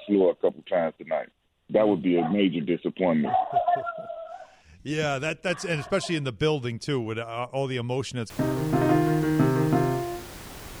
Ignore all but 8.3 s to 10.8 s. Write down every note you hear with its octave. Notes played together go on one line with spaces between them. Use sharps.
C3 D#4
D#3
C3 F4
D#4
D#3 F4
D#3
D#3
C3
D#3
C3 F4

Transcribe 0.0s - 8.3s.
floor a couple times tonight. That would be a major disappointment. Yeah, that that's and especially in the building too, with uh, all the emotion that's